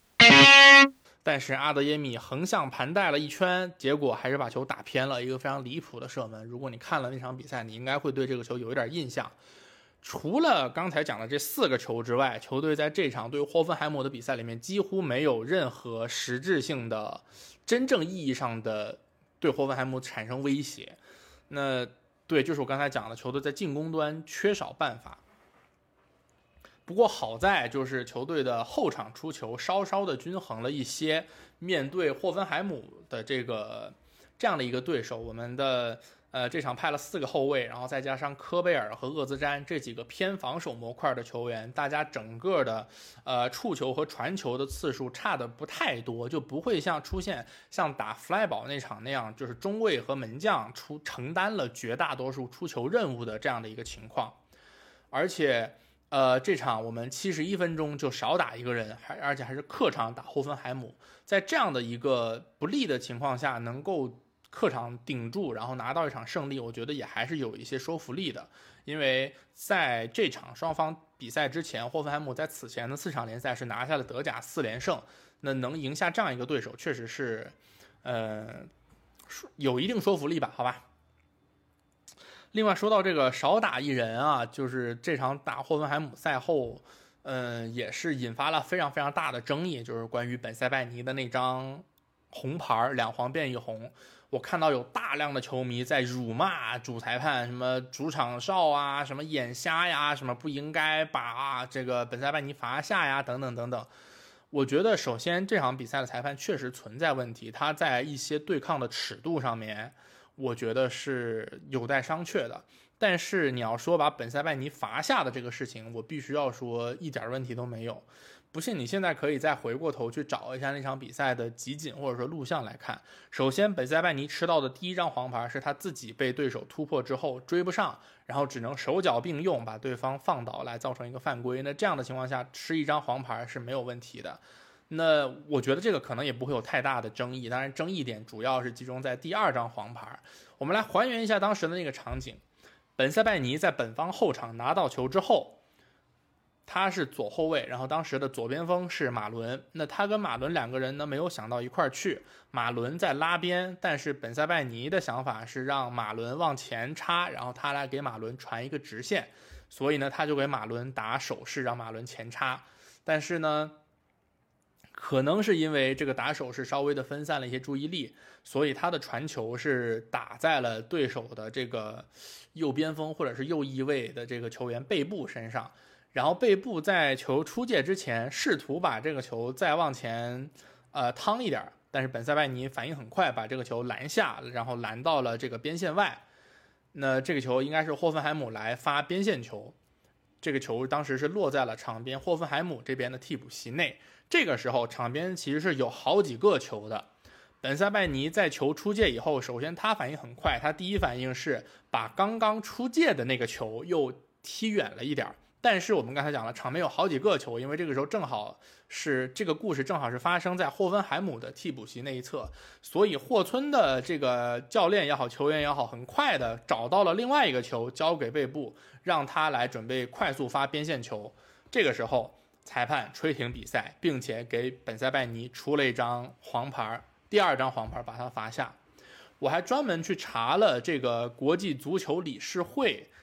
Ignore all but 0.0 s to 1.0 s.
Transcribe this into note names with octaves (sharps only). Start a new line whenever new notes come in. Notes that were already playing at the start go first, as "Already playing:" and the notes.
A#3
C#3
C#4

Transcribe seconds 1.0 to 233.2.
但是阿德耶米横向盘带了一圈，结果还是把球打偏了，一个非常离谱的射门。如果你看了那场比赛，你应该会对这个球有一点印象。除了刚才讲的这四个球之外，球队在这场对霍芬海姆的比赛里面几乎没有任何实质性的、真正意义上的对霍芬海姆产生威胁。那对，就是我刚才讲的，球队在进攻端缺少办法。不过好在就是球队的后场出球稍稍的均衡了一些。面对霍芬海姆的这个这样的一个对手，我们的呃，这场派了四个后卫，然后再加上科贝尔和厄兹詹这几个偏防守模块的球员，大家整个的呃触球和传球的次数差的不太多，就不会像出现像打弗莱堡那场那样，就是中卫和门将出承担了绝大多数出球任务的这样的一个情况。而且，呃，这场我们七十一分钟就少打一个人，还而且还是客场打霍芬海姆，在这样的一个不利的情况下，能够。客场顶住，然后拿到一场胜利，我觉得也还是有一些说服力的。因为在这场双方比赛之前，霍芬海姆在此前的四场联赛是拿下了德甲四连胜，那能赢下这样一个对手，确实是，呃，有一定说服力吧？好吧。另外说到这个少打一人啊，就是这场打霍芬海姆赛后，嗯，也是引发了非常非常大的争议，就是关于本塞拜尼的那张。红牌两黄变一红，我看到有大量的球迷在辱骂主裁判，什么主场哨啊，什么眼瞎呀，什么不应该把这个本塞拜尼罚下呀，等等等等。我觉得首先这场比赛的裁判确实存在问题，他在一些对抗的尺度上面，我觉得是有待商榷的。但是你要说把本塞拜尼罚下的这个事情，我必须要说一点问题都没有。不信，你现在可以再回过头去找一下那场比赛的集锦或者说录像来看。首先，本塞拜尼吃到的第一张黄牌是他自己被对手突破之后追不上，然后只能手脚并用把对方放倒来造成一个犯规。那这样的情况下吃一张黄牌是没有问题的。那我觉得这个可能也不会有太大的争议。当然，争议点主要是集中在第二张黄牌。我们来还原一下当时的那个场景：本塞拜尼在本方后场拿到球之后。他是左后卫，然后当时的左边锋是马伦。那他跟马伦两个人呢，没有想到一块儿去。马伦在拉边，但是本塞拜尼的想法是让马伦往前插，然后他来给马伦传一个直线。所以呢，他就给马伦打手势，让马伦前插。但是呢，可能是因为这个打手是稍微的分散了一些注意力，所以他的传球是打在了对手的这个右边锋或者是右翼位的这个球员背部身上。然后背部在球出界之前，试图把这个球再往前，呃，趟一点但是本塞拜尼反应很快，把这个球拦下，然后拦到了这个边线外。那这个球应该是霍芬海姆来发边线球，这个球当时是落在了场边霍芬海姆这边的替补席内。这个时候场边其实是有好几个球的。本塞拜尼在球出界以后，首先他反应很快，他第一反应是把刚刚出界的那个球又踢远了一点但是我们刚才讲了，场面有好几个球，因为这个时候正好是这个故事正好是发生在霍芬海姆的替补席那一侧，所以霍村的这个教练也好，球员也好，很快的找到了另外一个球，交给贝布，让他来准备快速发边线球。这个时候，裁判吹停比赛，并且给本塞拜尼出了一张黄牌，第二张黄牌把他罚下。我还专门去查了这个国际足球理事会。